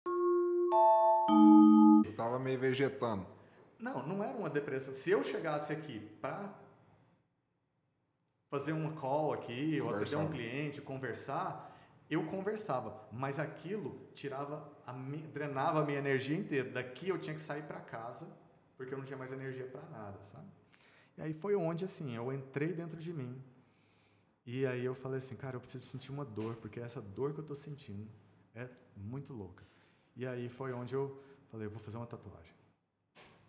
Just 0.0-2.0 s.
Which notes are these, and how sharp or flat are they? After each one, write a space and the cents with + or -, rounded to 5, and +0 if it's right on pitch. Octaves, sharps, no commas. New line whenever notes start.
F4 +10 C#6 -30
E5 +0 A5 +0
A3 -10 D#4 +0 G#5 +45